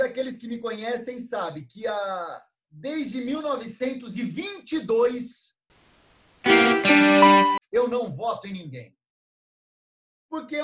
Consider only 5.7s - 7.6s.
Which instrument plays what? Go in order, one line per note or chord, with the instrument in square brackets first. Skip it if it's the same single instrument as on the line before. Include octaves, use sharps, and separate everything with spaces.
[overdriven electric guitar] A#3 B3 [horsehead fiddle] E4 G4
[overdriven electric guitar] G3 [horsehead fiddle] D4
[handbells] B5